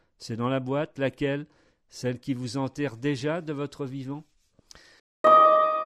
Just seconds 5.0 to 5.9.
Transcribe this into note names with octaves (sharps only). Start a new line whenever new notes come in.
D#5 D6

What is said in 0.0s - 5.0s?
C'est dans la boîte, laquelle? Celle qui vous enterre déjà de votre vivant?